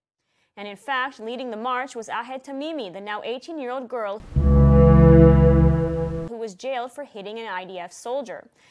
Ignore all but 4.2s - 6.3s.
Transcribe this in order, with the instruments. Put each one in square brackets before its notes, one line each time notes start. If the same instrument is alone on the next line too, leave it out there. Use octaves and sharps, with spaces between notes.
[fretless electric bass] C#2 [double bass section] E3